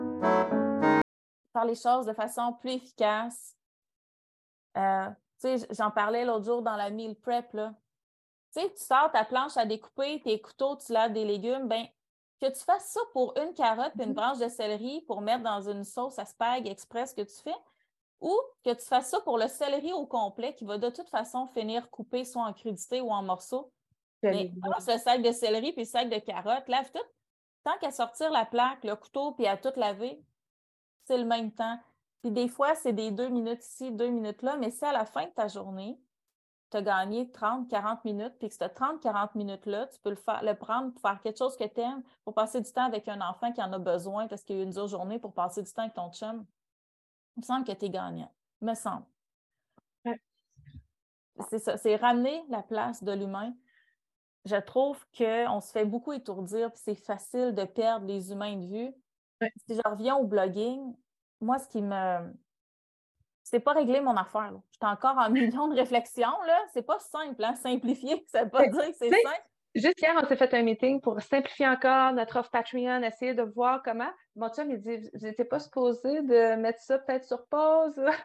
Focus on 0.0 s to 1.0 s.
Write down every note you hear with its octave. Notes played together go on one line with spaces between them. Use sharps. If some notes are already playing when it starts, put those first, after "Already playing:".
Already playing: B3 D#4
F#3 A3 E4
A3 C#4
D#3 G#3 D#4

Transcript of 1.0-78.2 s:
faire les choses de façon plus efficace, euh, j'en parlais l'autre jour dans la meal prep. Là. Tu sais, tu sors ta planche à découper, tes couteaux, tu laves des légumes, ben que tu fasses ça pour une carotte et une mm-hmm. branche de céleri pour mettre dans une sauce à spag express que tu fais, ou que tu fasses ça pour le céleri au complet qui va de toute façon finir coupé soit en crudité ou en morceaux. Mais le sac de céleri puis le sac de carottes, lave tout. Tant qu'à sortir la plaque, le couteau puis à tout laver, c'est le même temps. Puis des fois, c'est des deux minutes ici, deux minutes là, mais c'est à la fin de ta journée. tu as gagné 30, 40 minutes, puis que ce 30, 40 minutes-là, tu peux le, faire, le prendre pour faire quelque chose que tu aimes, pour passer du temps avec un enfant qui en a besoin parce qu'il y a eu une dure journée pour passer du temps avec ton chum. Il me semble que tu es gagnant. Il me semble. C'est ça, c'est ramener la place de l'humain. Je trouve qu'on se fait beaucoup étourdir, puis c'est facile de perdre les humains de vue. Si je reviens au blogging, moi, ce qui me c'est pas réglé mon affaire. J'étais encore en million de réflexions. Là. C'est pas simple, hein? simplifier. Ça veut pas dire que c'est simple. Juste hier, on s'est fait un meeting pour simplifier encore notre offre Patreon, essayer de voir comment. Mon chum, il dit J'étais pas supposé de mettre ça peut-être sur pause.